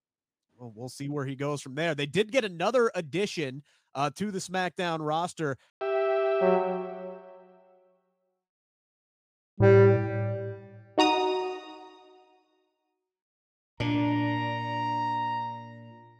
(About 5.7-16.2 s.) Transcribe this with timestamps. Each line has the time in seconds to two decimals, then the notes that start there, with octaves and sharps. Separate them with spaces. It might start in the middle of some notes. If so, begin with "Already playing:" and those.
5.81 G4 E5
6.41 F#3
9.60 A2 G3
10.98 D#4 F#4 A#5 D#6
13.80 A#2 D4 A#5